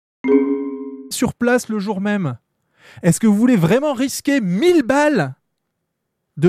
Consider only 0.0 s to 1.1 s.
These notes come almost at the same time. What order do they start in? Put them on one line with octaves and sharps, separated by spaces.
C4 G#4 C#4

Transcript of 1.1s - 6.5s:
sur place le jour même. Est-ce que vous voulez vraiment risquer 1000 balles de,